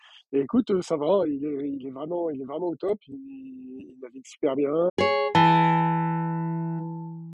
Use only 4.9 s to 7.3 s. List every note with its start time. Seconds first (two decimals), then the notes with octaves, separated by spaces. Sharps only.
4.98 G#4 C#5
5.35 E3 A5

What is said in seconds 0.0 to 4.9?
Et écoute, ça va, il est, vraiment il est vraiment au top. Il, navigue super bien.